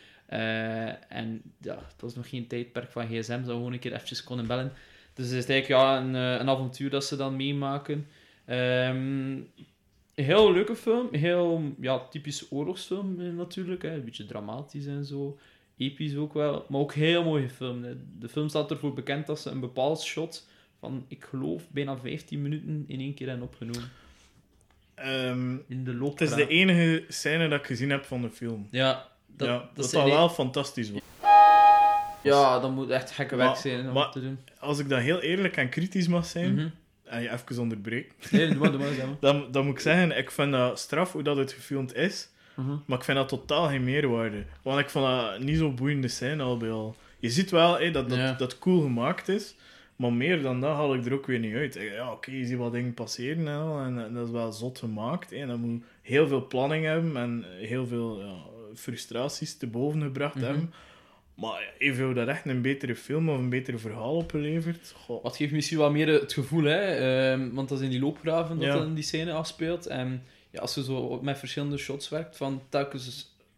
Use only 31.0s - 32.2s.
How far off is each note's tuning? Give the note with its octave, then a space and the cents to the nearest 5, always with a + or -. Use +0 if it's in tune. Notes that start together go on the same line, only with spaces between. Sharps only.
D#5 +5 G#5 -15